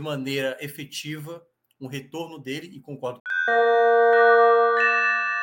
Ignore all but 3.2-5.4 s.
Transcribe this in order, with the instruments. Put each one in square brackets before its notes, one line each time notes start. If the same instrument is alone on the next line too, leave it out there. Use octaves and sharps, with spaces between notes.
[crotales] F#6 G6
[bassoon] A#3 [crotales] A#6
[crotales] D6 F#6 A#6
A6 A#6 E7